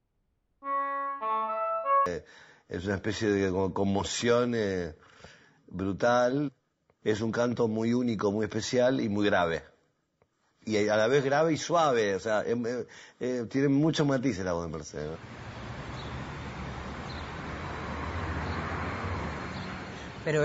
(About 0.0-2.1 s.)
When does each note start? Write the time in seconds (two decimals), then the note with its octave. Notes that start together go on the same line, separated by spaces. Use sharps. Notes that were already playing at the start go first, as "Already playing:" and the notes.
0.64 C#4
1.21 A3
1.48 E5
1.85 C#5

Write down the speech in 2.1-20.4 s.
es una especie de conmoción brutal, es un canto muy único, muy especial y muy grave. Y a la vez grave y suave, o sea, eh, eh, tiene muchos matices la voz de Mercedes. Pero